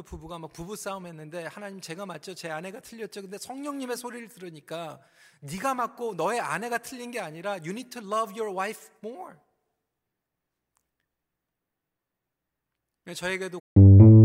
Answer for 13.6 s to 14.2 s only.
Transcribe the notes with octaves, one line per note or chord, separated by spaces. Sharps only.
G2
A2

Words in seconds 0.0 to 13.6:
부부가 막 부부 싸움 했는데 하나님 제가 맞죠? 제 아내가 틀렸죠. 근데 성령님의 소리를 들으니까 네가 맞고 너의 아내가 틀린 게 아니라 you need to love your wife more. 저에게도